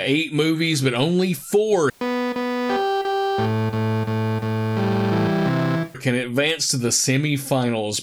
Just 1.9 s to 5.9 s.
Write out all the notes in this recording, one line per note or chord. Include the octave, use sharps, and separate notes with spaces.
B3
B3
G4
G4
A2
A2
A2
A2
G3
E3
C3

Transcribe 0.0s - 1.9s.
eight movies, but only four